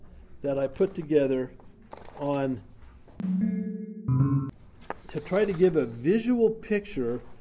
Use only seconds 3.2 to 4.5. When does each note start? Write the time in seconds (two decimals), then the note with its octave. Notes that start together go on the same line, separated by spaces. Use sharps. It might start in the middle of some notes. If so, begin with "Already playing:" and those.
Already playing: F#3 G#3
3.41 A3
4.08 C3
4.20 C#3